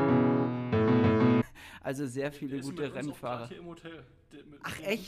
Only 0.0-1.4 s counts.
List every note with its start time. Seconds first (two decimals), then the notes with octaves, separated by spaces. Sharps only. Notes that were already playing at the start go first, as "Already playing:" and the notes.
Already playing: C#3 E3
0.08 B2
0.72 A2
0.88 B2
1.04 A2
1.20 B2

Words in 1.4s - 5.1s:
also sehr viele gute Rennfahrer. hier im Hotel. Mit Ach echt?